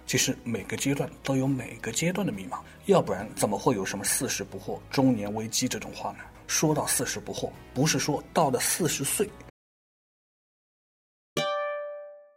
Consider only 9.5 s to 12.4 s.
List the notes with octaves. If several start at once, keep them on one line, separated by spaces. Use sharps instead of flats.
D5 G5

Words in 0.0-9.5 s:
其实每个阶段都有每个阶段的迷茫，要不然怎么会有什么四十不惑、中年危机这种话呢？说到四十不惑，不是说到了四十岁